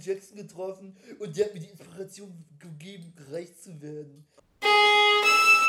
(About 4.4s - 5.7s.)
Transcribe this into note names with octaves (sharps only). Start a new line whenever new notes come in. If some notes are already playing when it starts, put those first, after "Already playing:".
G#4
E6